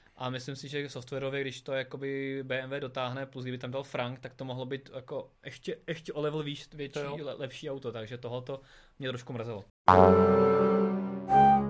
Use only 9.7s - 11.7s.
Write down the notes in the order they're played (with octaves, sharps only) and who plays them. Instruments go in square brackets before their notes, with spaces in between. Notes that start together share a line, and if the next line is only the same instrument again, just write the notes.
[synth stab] F#2 [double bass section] C3 F#3 G3 [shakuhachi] A4
[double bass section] C#2 G#3 [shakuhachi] G5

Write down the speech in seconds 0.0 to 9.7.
A myslím si, že softwarově, když to jakoby BMW dotáhne, plus kdyby tam dal Frank, tak to mohlo být jako ještě, ještě o level výš, větší, le, lepší auto, takže tohoto mě trošku mrzelo.